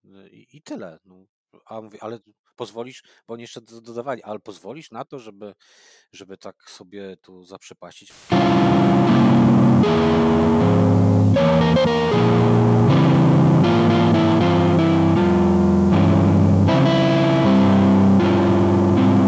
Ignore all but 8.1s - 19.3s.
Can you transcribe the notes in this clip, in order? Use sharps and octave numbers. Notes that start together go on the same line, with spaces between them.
C3 E3 G3 C#4 E4 F4
C3 G3 A#3 C#4 E4
E2 E3 A#3 E4 G#4
G#2 F3 C4
E2 E3 A#3 C#5
A#4
C5
A#4
A#2 F3 A#3 E4 G#4
C#3 E3 G3 C4
G#2 E3 A#3 F4
F4
E4
G2 E3 C4 F4
E4
F2 C3 G3 F4
G2 E3 G#3 C#4 E4
C#3 F3 C4 E4
E4
G2 G3 C4
G2 G3 C#4 E4 F4
G#2 G3 C4 E4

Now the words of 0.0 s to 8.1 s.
I, i tyle. No. A mówię, ale pozwolisz, bo oni jeszcze dodawali, ale pozwolisz na to, żeby, żeby tak sobie tu zaprzepaścić?